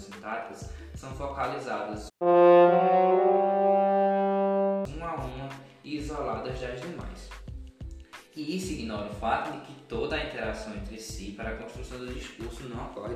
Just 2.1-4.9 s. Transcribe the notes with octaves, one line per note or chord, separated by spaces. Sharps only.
F3
F#3
G3